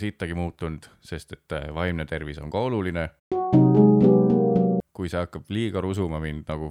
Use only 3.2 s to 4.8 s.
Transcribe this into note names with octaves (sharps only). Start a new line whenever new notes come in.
F#4
C3 F#3 D#4
G#3 G#4
F#3 B3 G4
A#3
F#3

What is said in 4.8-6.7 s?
kui see hakkab liiga rusuma mind nagu